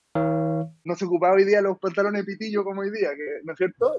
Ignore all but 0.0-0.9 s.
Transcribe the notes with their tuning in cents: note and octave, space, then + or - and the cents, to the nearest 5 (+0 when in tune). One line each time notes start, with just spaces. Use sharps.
E3 -45 C#5 +0 F5 -35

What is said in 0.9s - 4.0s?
No se ocupaba hoy día los pantalones pitillo como hoy día, ¿no es cierto?